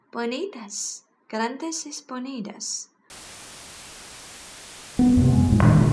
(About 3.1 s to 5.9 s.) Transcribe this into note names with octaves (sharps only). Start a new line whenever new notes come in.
B3
F#2 C3
G#3
D2 A2
A#2 D#3 G#3 D4
D2 A#2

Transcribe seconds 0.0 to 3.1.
bonitas, grandes y bonitas.